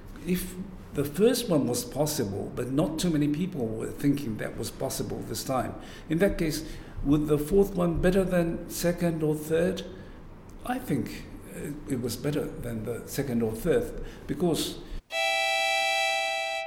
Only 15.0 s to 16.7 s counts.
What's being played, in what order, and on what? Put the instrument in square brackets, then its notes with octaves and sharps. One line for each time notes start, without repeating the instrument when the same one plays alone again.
[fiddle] E5 G5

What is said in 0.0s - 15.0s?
If the first one was possible, but not too many people were thinking that was possible this time, in that case, would the fourth one better than second or third? I think it was better than the second or third because